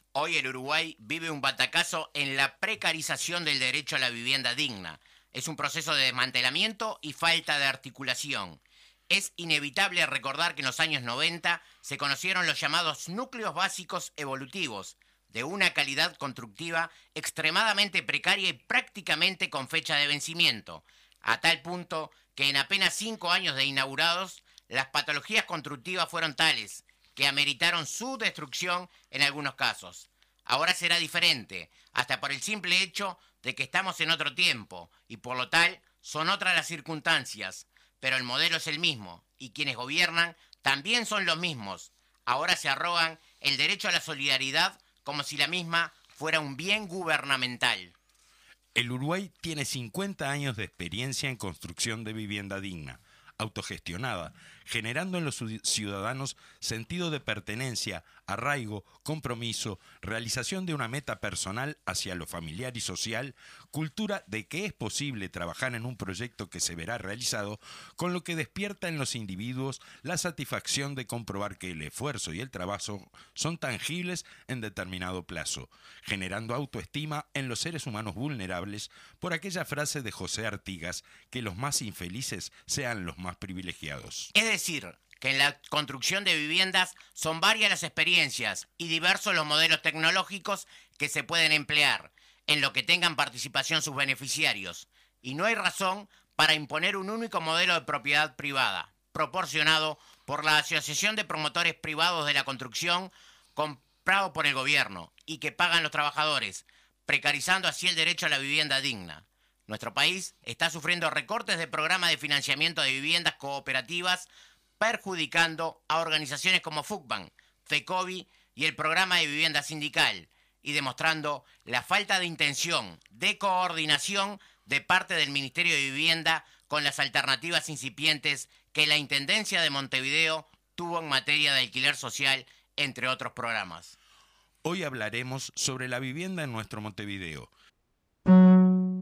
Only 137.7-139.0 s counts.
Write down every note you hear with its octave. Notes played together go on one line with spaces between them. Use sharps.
F#3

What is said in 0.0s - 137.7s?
Hoy el Uruguay vive un batacazo en la precarización del derecho a la vivienda digna. Es un proceso de desmantelamiento y falta de articulación. Es inevitable recordar que en los años 90 se conocieron los llamados núcleos básicos evolutivos, de una calidad constructiva extremadamente precaria y prácticamente con fecha de vencimiento, a tal punto que en apenas cinco años de inaugurados, las patologías constructivas fueron tales que ameritaron su destrucción en algunos casos. Ahora será diferente, hasta por el simple hecho de que estamos en otro tiempo, y por lo tal son otras las circunstancias, pero el modelo es el mismo y quienes gobiernan también son los mismos. Ahora se arrogan el derecho a la solidaridad como si la misma fuera un bien gubernamental. El Uruguay tiene 50 años de experiencia en construcción de vivienda digna autogestionada, generando en los ciudadanos sentido de pertenencia, arraigo, compromiso, realización de una meta personal hacia lo familiar y social, cultura de que es posible trabajar en un proyecto que se verá realizado, con lo que despierta en los individuos la satisfacción de comprobar que el esfuerzo y el trabajo son tangibles en determinado plazo, generando autoestima en los seres humanos vulnerables por aquella frase de José Artigas que los más infelices sean los más privilegiados. Es decir, que en la construcción de viviendas son varias las experiencias y diversos los modelos tecnológicos que se pueden emplear en lo que tengan participación sus beneficiarios, y no hay razón para imponer un único modelo de propiedad privada, proporcionado por la Asociación de Promotores Privados de la Construcción, comprado por el gobierno, y que pagan los trabajadores, precarizando así el derecho a la vivienda digna. Nuestro país está sufriendo recortes de programas de financiamiento de viviendas cooperativas, perjudicando a organizaciones como FUCBAN, FECOBI y el programa de vivienda sindical, y demostrando la falta de intención de coordinación de parte del Ministerio de Vivienda con las alternativas incipientes que la Intendencia de Montevideo tuvo en materia de alquiler social, entre otros programas. Hoy hablaremos sobre la vivienda en nuestro Montevideo